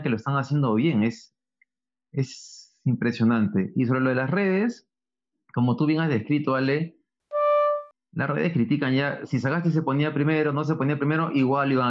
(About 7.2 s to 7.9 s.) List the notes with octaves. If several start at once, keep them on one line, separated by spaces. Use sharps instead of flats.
D5